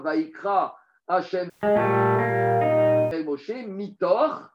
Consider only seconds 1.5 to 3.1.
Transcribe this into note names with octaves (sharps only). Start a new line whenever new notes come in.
G#3
A#2 G3 A3
A#3
D#4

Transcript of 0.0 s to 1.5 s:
Vaikra Hachem